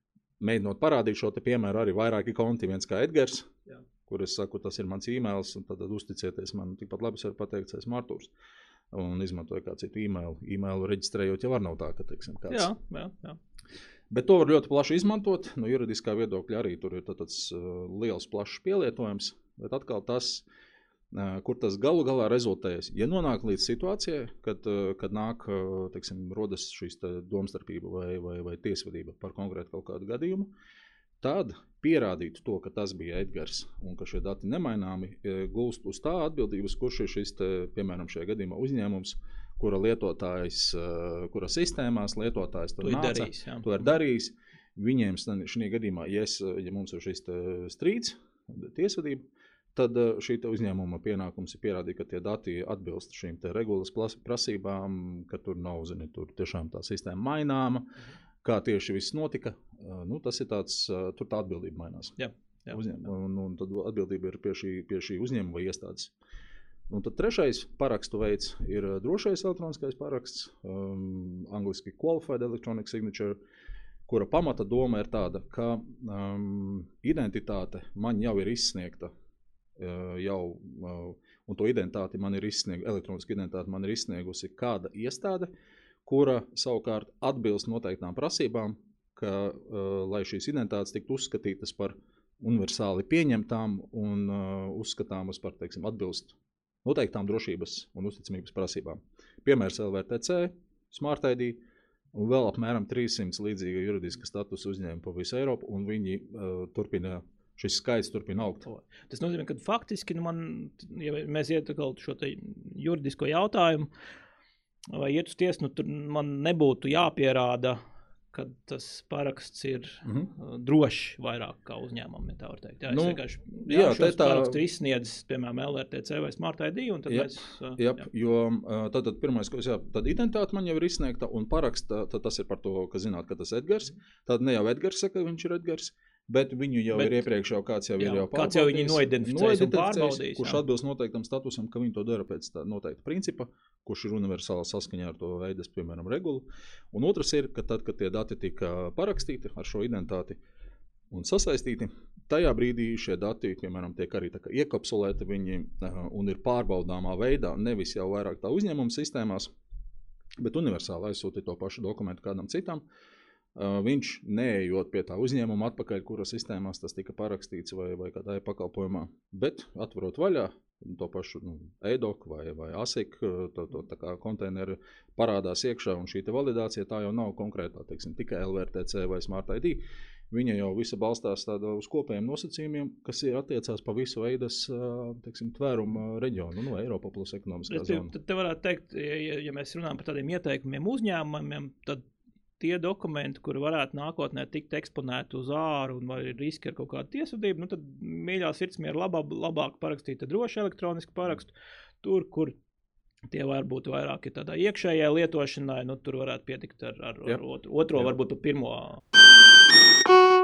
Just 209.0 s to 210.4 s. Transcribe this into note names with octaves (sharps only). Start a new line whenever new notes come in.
G6
A#6
F#4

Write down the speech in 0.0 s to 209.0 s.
mēģinot parādīt šo piemēru, arī vairāki konti, viens kā Edgars, Jā. kur es saku, tas ir mans e-mails, un tad uzticieties man. Tikpat labi es varu pateikt, es esmu Artūrs. Un izmantoju kādu citu e-mailu. E-mailu reģistrējot, jau var nav tā, ka, teiksim, kāds. Jā, jā, jā. Bet to var ļoti plaši izmantot. No juridiskā viedokļa arī tur ir tāds uh, liels, plašs pielietojums. Bet atkal tas, uh, kur tas galu galā rezultējas. Ja nonāk līdz situācijai, kad, kad nāk, teiksim, rodas šīs te domstarpība vai, vai, vai tiesvedība par konkrētu kaut kādu gadījumu, tad pierādīt to, ka tas bija Edgars un ka šie dati nemaināmi, gulst uz tā atbildības, kurš ir šis, te, piemēram, šajā gadījumā uzņēmums, kura lietotājs, kura sistēmās lietotājs to, to nāca, ir darījis. Jā. To ir darījis. Viņiem šajā gadījumā, ja, es, ja mums ir šis strīds, tiesvedība, tad eh, šī uzņēmuma pienākums ir pierādīt, ka tie dati atbilst šīm regulas prasībām, ka tur nav, zini, tur tiešām tā sistēma maināma, kā tieši viss notika. Eh, nu, tas ir tāds, eh, tur tā atbildība mainās. Jā, jā, Uzņem, jā. Un, un tad atbildība ir pie šī, pie šī uzņēmuma vai iestādes. Un tad trešais parakstu veids ir drošais elektroniskais paraksts, um, angļuiski qualified electronic signature, kura pamata doma ir tāda, ka um, identitāte man jau ir izsniegta jau, un to identitāti man ir izsniegusi, elektronisku identitāti man ir izsniegusi kāda iestāde, kura savukārt atbilst noteiktām prasībām, ka, lai šīs identitātes tiktu uzskatītas par universāli pieņemtām un uzskatāmas par, teiksim, atbilst noteiktām drošības un uzticamības prasībām. Piemērs LVTC, Smart ID un vēl apmēram 300 līdzīga juridiska statusa uzņēmuma pa visu Eiropu, un viņi uh, turpina šis skaits turpina augt. Tas nozīmē, ka faktiski, nu man, ja mēs ietekmējam šo juridisko jautājumu, vai iet uz tiesu, nu, tur man nebūtu jāpierāda, ka tas paraksts ir mm -hmm. drošs vairāk kā uzņēmumam. Ja tā var teikt. Jā, nu, vienkārši jā, jā, tā ir tā līnija, kas izsniedz, piemēram, LRTC vai Smart ID. Jā, mēs, jā, jā. Jo tad, tad pirmais, ko es jā, tad identitāte man jau ir izsniegta, un paraksts tas ir par to, ka zināt, ka tas ir Edgars. Tad ne jau Edgars saka, ka viņš ir Edgars. Bet viņu jau bet, ir iepriekš, jau kāds jau jā, ir jau kāds jau viņu noidentificējis, noidentificējis kurš jā. atbilst noteiktam statusam, ka viņi to dara pēc tā noteikta principa, kurš ir universāli saskaņā ar to veidas, piemēram, regulu. Un otrs ir, ka tad, kad tie dati tika parakstīti ar šo identitāti un sasaistīti, tajā brīdī šie dati, piemēram, tiek arī iekapsulēti viņi, un ir pārbaudāmā veidā, nevis jau vairāk tā uzņēmuma sistēmās, bet universāli aizsūtīt to pašu dokumentu kādam citam. Uh, viņš neejot pie tā uzņēmuma atpakaļ, kura sistēmās tas tika parakstīts vai, vai kādā pakalpojumā, bet atverot vaļā to pašu nu, EDOK vai, vai ASIC, to, to konteineru parādās iekšā, un šī validācija tā jau nav konkrētā, teiksim, tikai LVRTC vai Smart ID. Viņa jau visa balstās uz kopējiem nosacījumiem, kas ir attiecās pa visu veidas teiksim, tvērumu reģionu, nu, Eiropa plus ekonomiskā zona. Tad te varētu teikt, ja, ja mēs runājam par tādiem ieteikumiem uzņēmumiem, tad tie dokumenti, kuri varētu nākotnē tikt eksponēti uz āru un vai ir riski ar kaut kādu tiesvedību, nu tad mīļā sirdsmiera labā, labāk parakstīt droši elektronisku parakstu. Tur, kur tie var būt vairāk tādā iekšējā lietošanai, nu tur varētu pietikt ar, ar, jā. ar otro, otro jā. varbūt pirmo.